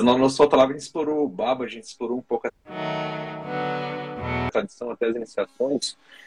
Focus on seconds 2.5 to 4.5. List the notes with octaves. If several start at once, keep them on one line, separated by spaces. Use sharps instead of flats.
D#3 F#3 A3
D3 F#3 B3
E2 B2 F#3 A3